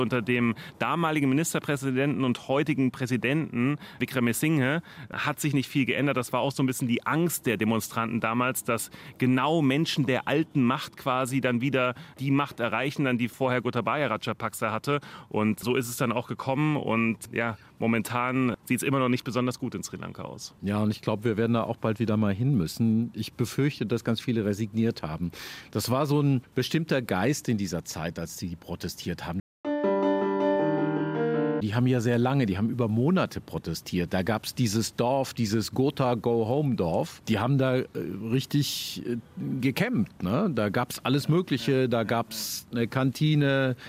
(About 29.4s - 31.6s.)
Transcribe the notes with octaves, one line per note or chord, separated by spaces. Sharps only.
D4
G3
D4
G3
D4
D#3
D#3
D#3
A#3
D3